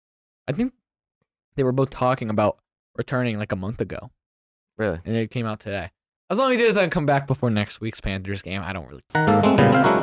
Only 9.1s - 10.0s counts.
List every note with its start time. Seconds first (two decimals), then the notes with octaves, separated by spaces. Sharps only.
9.15 D#3 F#5 A#5
9.27 G#2 A#3 A4
9.43 G#3 A3 C4
9.58 A#2 C#3 G3 B3
9.72 C4 F5 G5
9.84 F#3 G#3 D4 E4 F#4 A#4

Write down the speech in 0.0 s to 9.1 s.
I think they were both talking about returning like a month ago, Really? and it came out today. As long as he doesn't come back before next week's Panthers game, I don't really